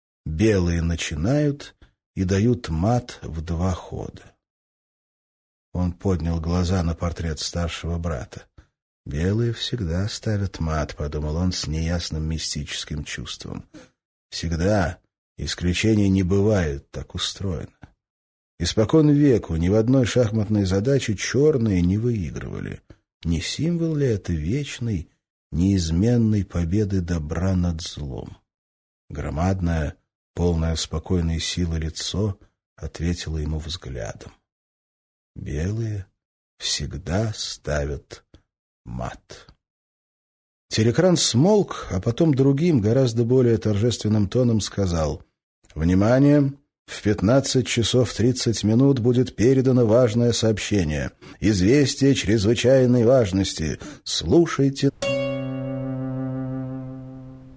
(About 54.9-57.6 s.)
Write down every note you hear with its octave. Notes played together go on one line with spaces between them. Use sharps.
C3 C#5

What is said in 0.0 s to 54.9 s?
Белые начинают и дают мат в два хода. Он поднял глаза на портрет старшего брата. «Белые всегда ставят мат»,— подумал он с неясным мистическим чувством. «Всегда. Исключений не бывает, так устроено. Испокон веку ни в одной шахматной задаче черные не выигрывали. Не символ ли это вечной неизменной победы добра над злом. Громадное, полное спокойной силы лицо ответило ему взглядом. Белые всегда ставят мат. Телекран смолк, а потом другим, гораздо более торжественным тоном сказал «Внимание! В 15 часов 30 минут будет передано важное сообщение. Известие чрезвычайной важности. Слушайте